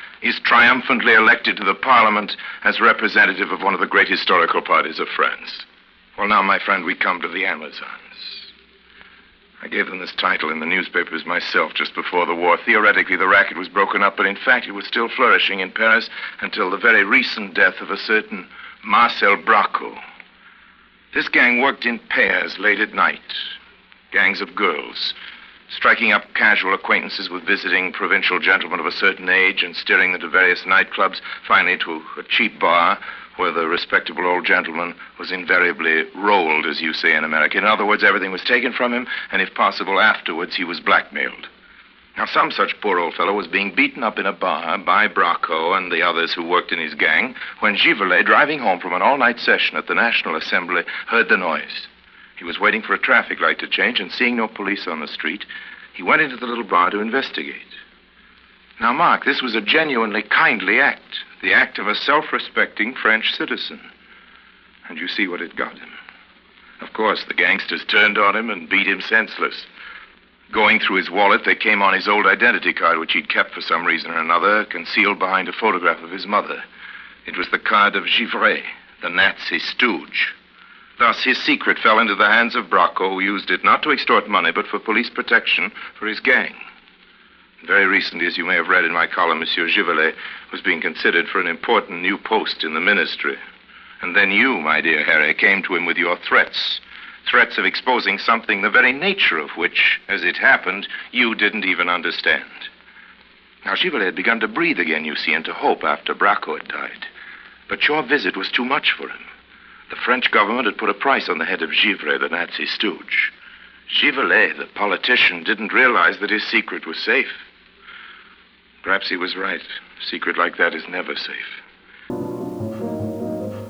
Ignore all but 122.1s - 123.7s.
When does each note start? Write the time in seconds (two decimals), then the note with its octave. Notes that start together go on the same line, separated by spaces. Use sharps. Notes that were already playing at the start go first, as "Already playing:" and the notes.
Already playing: B2 F#3 B3 D4 F4
122.20 B2
122.39 F#3 B3 D4 F4
122.60 A2
122.79 F#3 A#3 D#4
122.99 A2
123.19 F#3 A#3 D#4
123.39 G#2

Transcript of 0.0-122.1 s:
is triumphantly elected to the parliament as representative of one of the great historical parties of France. Well, now, my friend, we come to the Amazons. I gave them this title in the newspapers myself just before the war. Theoretically, the racket was broken up, but in fact, it was still flourishing in Paris until the very recent death of a certain Marcel Bracco. This gang worked in pairs late at night, gangs of girls, striking up casual acquaintances with visiting provincial gentlemen of a certain age and steering them to various nightclubs, finally to a cheap bar where the respectable old gentleman was invariably rolled, as you say in America. In other words, everything was taken from him, and if possible, afterwards he was blackmailed. Now, some such poor old fellow was being beaten up in a bar by Bracco and the others who worked in his gang when Givelet, driving home from an all night session at the National Assembly, heard the noise. He was waiting for a traffic light to change, and seeing no police on the street, he went into the little bar to investigate. Now, Mark, this was a genuinely kindly act, the act of a self respecting French citizen. And you see what it got him. Of course, the gangsters turned on him and beat him senseless. Going through his wallet, they came on his old identity card, which he'd kept for some reason or another, concealed behind a photograph of his mother. It was the card of Givray, the Nazi stooge. Thus, his secret fell into the hands of Bracco, who used it not to extort money, but for police protection for his gang. Very recently, as you may have read in my column, Monsieur Givelet was being considered for an important new post in the ministry. And then you, my dear Harry, came to him with your threats. Threats of exposing something the very nature of which, as it happened, you didn't even understand. Now, Givelet had begun to breathe again, you see, and to hope after Bracco had died. But your visit was too much for him. The French government had put a price on the head of Givray, the Nazi stooge. Givelet, the politician, didn't realize that his secret was safe. Perhaps he was right. A secret like that is never safe.